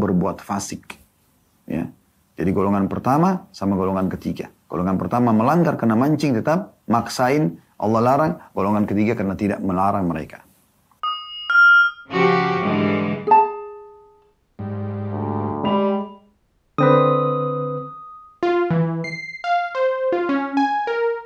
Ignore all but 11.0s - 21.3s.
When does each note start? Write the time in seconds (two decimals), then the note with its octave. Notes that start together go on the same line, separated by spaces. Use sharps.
11.03 D#6
11.50 F6
12.09 C#3 F3 C#4 F#4 G4
12.62 G#2 D3 E3 G3 G#3
13.27 G#4 A5
14.59 G#2 G3
15.13 D2
15.64 G3 G#3 B5 F7
16.78 D3 C4 B4 D#6
18.43 F4
18.70 E3
19.04 C7
19.44 F5
19.75 C5
20.12 F4
20.29 C#4
20.57 G#5
20.87 A#4